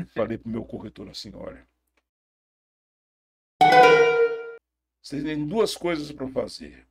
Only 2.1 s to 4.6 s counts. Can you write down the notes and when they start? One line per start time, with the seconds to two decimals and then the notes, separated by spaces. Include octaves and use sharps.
3.61 F#5
3.72 B4
3.83 A#4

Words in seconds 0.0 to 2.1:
Falei pro meu corretor assim, olha,